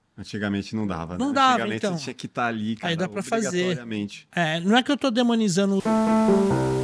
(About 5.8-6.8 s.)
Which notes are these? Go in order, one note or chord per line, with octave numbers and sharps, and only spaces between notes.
A3
A3
G3
C2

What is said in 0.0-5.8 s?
Antigamente não dava, né? Não dava, Antigamente então. você tinha que estar tá ali, cara, Aí dá pra fazer. É, não é que eu tô demonizando Sim.